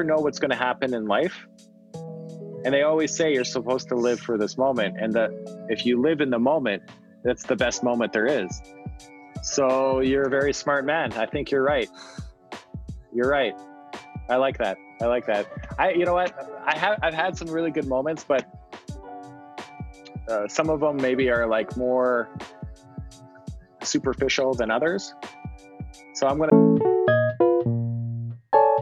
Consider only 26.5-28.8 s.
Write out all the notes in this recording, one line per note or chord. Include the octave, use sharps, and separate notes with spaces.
E3 A3 C#4 A4
F#4 A4
A#2 D#5 G#6
F4 B4
A#2
A4 C#5 D5 G#5 A5